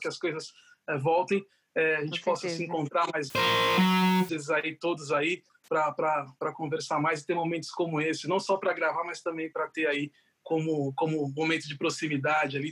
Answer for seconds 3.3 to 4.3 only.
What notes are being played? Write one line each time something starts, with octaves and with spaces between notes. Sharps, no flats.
A#4 C5
F#3